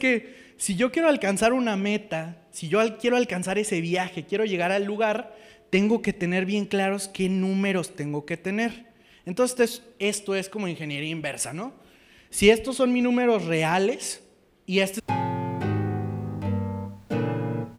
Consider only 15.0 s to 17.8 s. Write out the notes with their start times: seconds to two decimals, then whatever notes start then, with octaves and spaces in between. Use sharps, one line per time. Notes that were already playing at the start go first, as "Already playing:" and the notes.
15.08 A2 C3 F3 G#5
15.60 E2 G#2 D#3 F#4 G4 F#5
16.42 G2 A#3
17.10 A#2 C#3 E3 A3 A#3 D4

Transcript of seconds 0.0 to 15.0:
que si yo quiero alcanzar una meta, si yo quiero alcanzar ese viaje, quiero llegar al lugar, tengo que tener bien claros qué números tengo que tener. Entonces esto es como ingeniería inversa, ¿no? Si estos son mis números reales y este